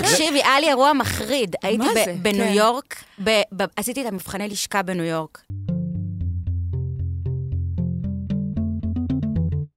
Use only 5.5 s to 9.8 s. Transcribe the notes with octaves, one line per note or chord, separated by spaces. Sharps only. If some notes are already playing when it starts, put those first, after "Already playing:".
Already playing: G2
D3 F3
G2
F2
F2
C3
F2
C3
F2
C3 F3
F2 G3
D3 G3
F2 A3
F2 A3
B3
D3 C4
A3
F2 E3
D3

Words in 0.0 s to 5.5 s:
תקשיבי, היה לי אירוע מחריד. הייתי? בניו כן. יורק, ב- ב- עשיתי את המבחני לשכה בניו יורק.